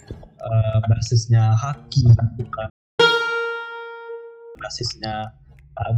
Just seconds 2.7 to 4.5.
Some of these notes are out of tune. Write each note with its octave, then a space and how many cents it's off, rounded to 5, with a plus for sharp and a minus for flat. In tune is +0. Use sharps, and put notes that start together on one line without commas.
A#4 -5